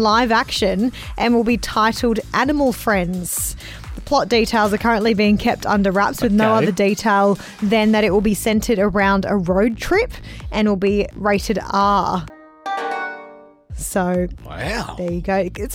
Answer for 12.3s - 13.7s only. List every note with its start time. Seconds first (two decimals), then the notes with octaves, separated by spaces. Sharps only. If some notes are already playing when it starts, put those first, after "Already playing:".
Already playing: D#3 D#4
12.66 G4
12.77 D3 G3 A#3 F#4
12.91 F#4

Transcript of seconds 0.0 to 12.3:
live action and will be titled Animal Friends. Plot details are currently being kept under wraps with no Okay. other detail than that it will be centered around a road trip and will be rated R.